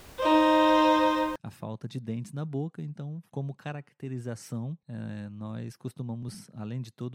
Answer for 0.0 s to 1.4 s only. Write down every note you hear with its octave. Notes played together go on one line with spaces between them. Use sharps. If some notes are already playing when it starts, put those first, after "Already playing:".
D#4 C5